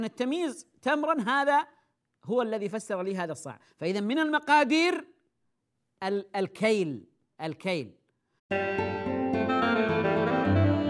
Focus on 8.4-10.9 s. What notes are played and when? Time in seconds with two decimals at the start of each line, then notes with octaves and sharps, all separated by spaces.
8.51 G3 F4
8.78 A4
9.06 C4
9.33 A3 F4
9.48 C4
9.62 A#3 F4
9.75 A3
9.88 E3 A3
10.03 G3
10.16 E3 A3
10.26 A#3
10.31 C4
10.44 G2 D4
10.55 E4
10.65 D4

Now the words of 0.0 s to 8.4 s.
التمييز تمرا هذا هو الذي فسر لي هذا الصاع. فإذا من المقادير الكيل الكيل.